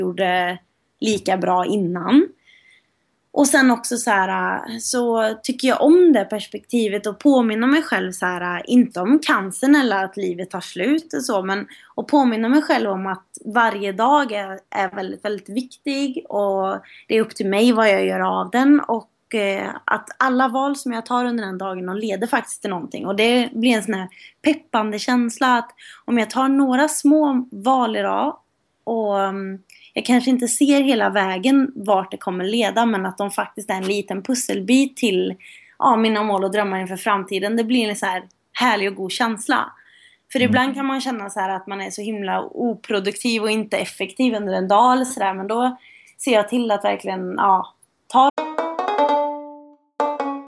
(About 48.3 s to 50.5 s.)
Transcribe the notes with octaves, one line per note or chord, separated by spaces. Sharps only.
D#4
E4
F#4
G#4
D4
D4
D4
C#4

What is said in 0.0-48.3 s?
gjorde lika bra innan. Och sen också så här, så tycker jag om det perspektivet och påminna mig själv så här, inte om cancern eller att livet tar slut och så, men och påminna mig själv om att varje dag är, är väldigt, väldigt viktig och det är upp till mig vad jag gör av den och eh, att alla val som jag tar under den dagen de leder faktiskt till någonting. Och det blir en sån här peppande känsla att om jag tar några små val idag och mm, jag kanske inte ser hela vägen vart det kommer leda men att de faktiskt är en liten pusselbit till ja, mina mål och drömmar inför framtiden. Det blir en så här härlig och god känsla. För mm. ibland kan man känna så att man är så himla oproduktiv och inte effektiv under en dag eller sådär. Men då ser jag till att verkligen ja, ta